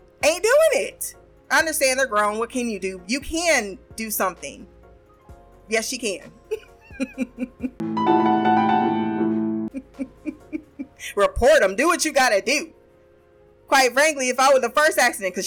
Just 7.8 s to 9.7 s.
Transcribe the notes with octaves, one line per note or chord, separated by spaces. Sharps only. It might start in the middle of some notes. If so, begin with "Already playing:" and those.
Already playing: A2 E3
B5
A2 E3 F#5 A5
B5
F#5 A5
A2 E3 F#5 A5
G5 B5
F#5 A5
A2 E3
A2 E3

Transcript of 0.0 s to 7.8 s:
ain't doing it. I understand they're grown. What can you do? You can do something. Yes, she can.